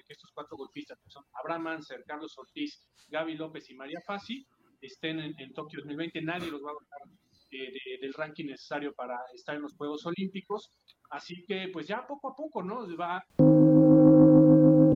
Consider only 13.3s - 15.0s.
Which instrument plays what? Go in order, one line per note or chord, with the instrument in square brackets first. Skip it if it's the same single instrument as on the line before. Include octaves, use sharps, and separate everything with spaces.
[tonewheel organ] D#3 C4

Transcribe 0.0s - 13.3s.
que estos cuatro golfistas, que son Abraham Anser, Carlos Ortiz, Gaby López y María Fassi, estén en, en Tokio 2020. Nadie los va a votar eh, de, del ranking necesario para estar en los Juegos Olímpicos. Así que, pues ya poco a poco, ¿no? Va,